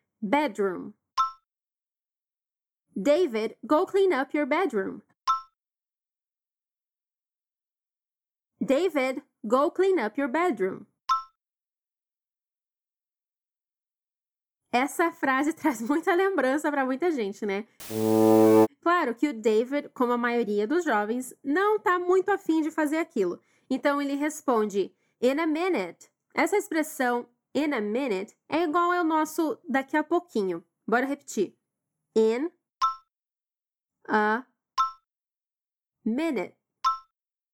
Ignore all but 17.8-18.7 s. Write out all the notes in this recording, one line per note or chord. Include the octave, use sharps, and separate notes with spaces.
A2